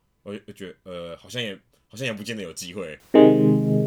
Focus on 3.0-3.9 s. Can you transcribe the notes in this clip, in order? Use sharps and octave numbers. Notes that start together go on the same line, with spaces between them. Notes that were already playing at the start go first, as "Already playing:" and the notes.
C3 D#3 G#3